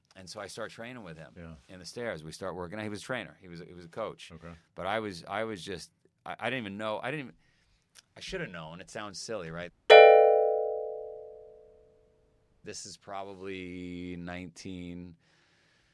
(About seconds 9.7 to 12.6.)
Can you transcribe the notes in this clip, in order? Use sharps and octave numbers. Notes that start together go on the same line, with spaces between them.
A4 B4 D5 D#5 F5 G5